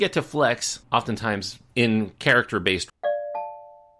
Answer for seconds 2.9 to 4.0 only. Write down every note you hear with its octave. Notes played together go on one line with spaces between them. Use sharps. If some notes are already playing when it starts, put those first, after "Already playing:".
D5 F5
F5 A5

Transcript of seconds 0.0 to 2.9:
get to flex, oftentimes in character based